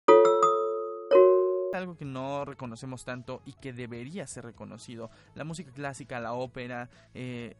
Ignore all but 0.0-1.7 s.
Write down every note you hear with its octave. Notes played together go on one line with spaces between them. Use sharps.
F4 A4 C#5 D#6
E6
D#6
F#4 A#4 C#5